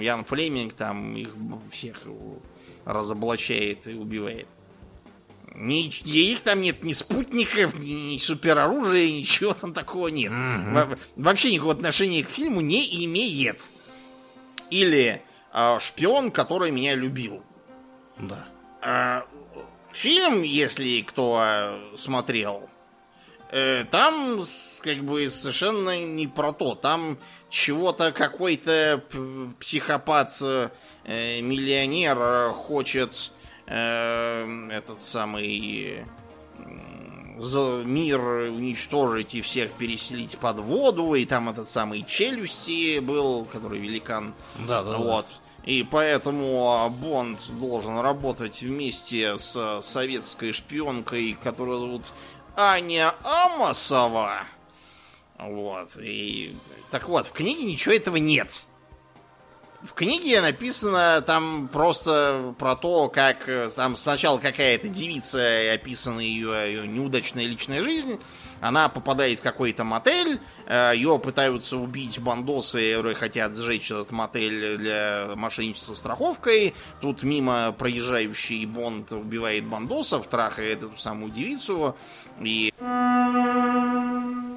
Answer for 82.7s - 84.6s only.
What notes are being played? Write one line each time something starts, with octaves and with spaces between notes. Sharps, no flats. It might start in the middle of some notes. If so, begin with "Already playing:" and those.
B3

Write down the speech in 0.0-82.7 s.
Ян Флеминг там их всех разоблачает и убивает. Ни, их там нет ни спутников, ни, ни супероружия, ничего там такого нет. Во- вообще никакого отношения к фильму не имеет. Или шпион, который меня любил. Да. А, фильм, если кто а, смотрел, э, там как бы совершенно не про то. Там чего-то какой-то психопат, э, миллионер хочет э, этот самый за мир уничтожить и всех переселить под воду, и там этот самый челюсти был, который великан. Да, да, да. И поэтому а, Бонд должен работать вместе с советской шпионкой, которую зовут Аня Амосова. Вот. И так вот, в книге ничего этого нет. В книге написано там просто про то, как э, там сначала какая-то девица, описана ее, ее неудачная личная жизнь. Она попадает в какой-то мотель, э, ее пытаются убить бандосы, которые хотят сжечь этот мотель для мошенничества страховкой. Тут мимо проезжающий Бонд убивает бандосов, трахает эту самую девицу и